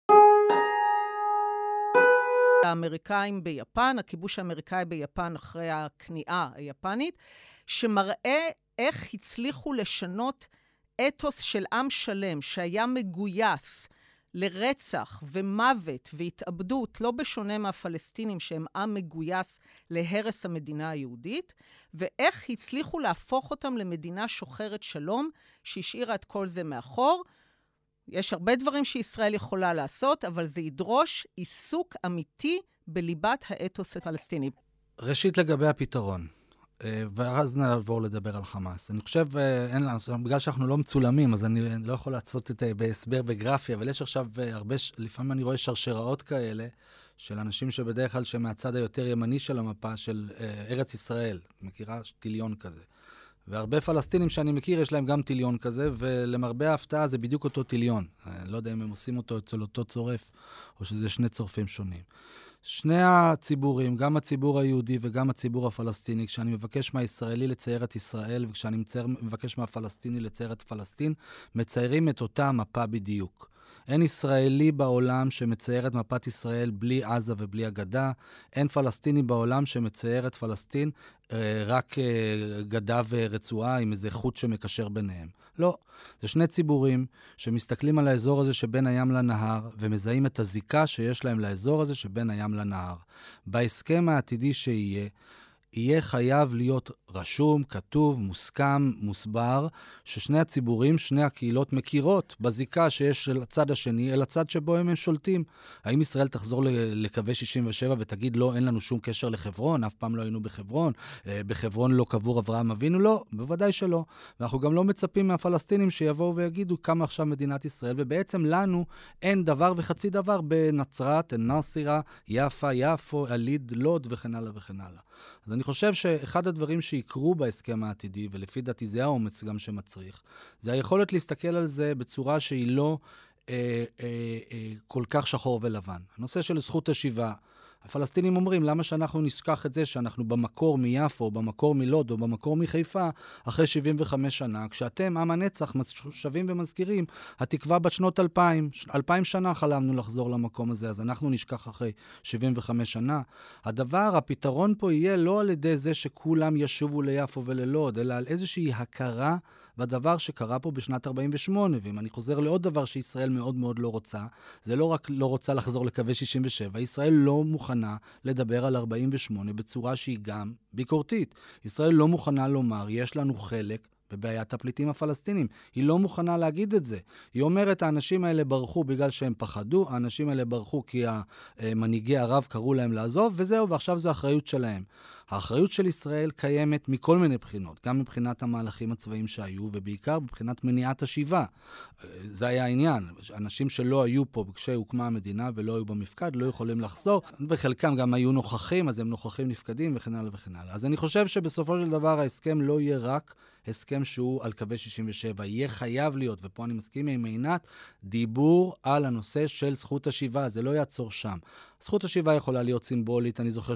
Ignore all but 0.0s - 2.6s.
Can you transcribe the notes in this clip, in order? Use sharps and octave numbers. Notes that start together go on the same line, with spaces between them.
G#4
A#5
B4